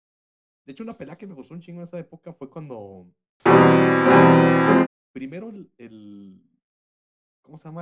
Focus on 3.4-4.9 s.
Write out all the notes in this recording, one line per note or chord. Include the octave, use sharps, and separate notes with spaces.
E2 B2 G3 C4
E2 B2 G3 C4
F3 G#3 C4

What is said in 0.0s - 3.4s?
De hecho, una pelea que me gustó un chingo en esa época fue cuando